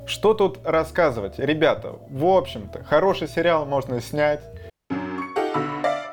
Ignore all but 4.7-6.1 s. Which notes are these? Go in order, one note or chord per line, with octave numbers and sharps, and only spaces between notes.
F#2 F#3 D4
C#6 C#7
D#4 F4 G4 A4 F#5
B1 D3 F#4 B5 E6
D5 E5 F5